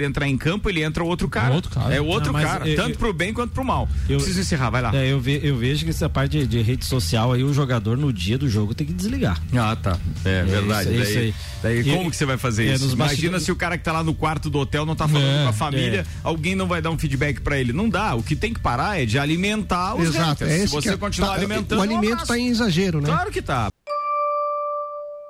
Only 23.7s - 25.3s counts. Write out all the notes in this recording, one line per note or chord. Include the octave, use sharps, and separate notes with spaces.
D5 D6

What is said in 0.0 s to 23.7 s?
ele entrar em campo, ele entra outro cara. Outro cara. É outro Não, cara, eu- tanto eu- pro bem quanto pro mal. Eu- Preciso encerrar, vai lá. É, eu, ve- eu vejo que essa parte de, de rede social aí, o jogador no dia do jogo tem que desligar. Ah, tá. É, verdade. isso- isso daí, aí. daí como que você vai fazer é, isso? Imagina bastidores- se o cara que tá lá no quarto do hotel não tá falando É, com a família, é. alguém não vai dar um feedback pra ele. Não dá. O que tem que parar é de alimentar alimentar os Exato, haters. é Se você que é- continuar tá- alimentando. o um alimento abraço. tá em exagero, né? Claro que tá.